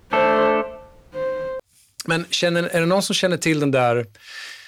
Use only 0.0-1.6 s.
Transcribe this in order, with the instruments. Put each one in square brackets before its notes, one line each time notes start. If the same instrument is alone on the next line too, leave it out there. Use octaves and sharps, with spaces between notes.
[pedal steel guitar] A3 D4 A4 [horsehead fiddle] C5
[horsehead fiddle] C5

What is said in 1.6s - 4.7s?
Men känner, är det någon som känner till den där